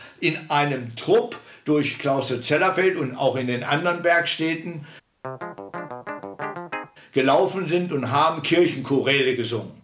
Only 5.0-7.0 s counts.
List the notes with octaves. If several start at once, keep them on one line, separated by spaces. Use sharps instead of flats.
C3
F3 G#3
G2
F3 G#3 D4
B2
G#3 D4
G2
D3 G#3 D4 G4
F3
C4 D#4 G#4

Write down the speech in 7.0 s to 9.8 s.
gelaufen sind und haben Kirchenchoräle gesungen.